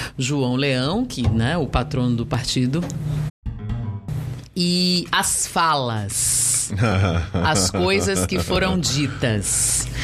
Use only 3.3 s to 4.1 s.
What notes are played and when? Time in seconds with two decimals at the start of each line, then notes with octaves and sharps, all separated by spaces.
3.46 A#2
3.58 G#2
3.69 A#2
3.83 G2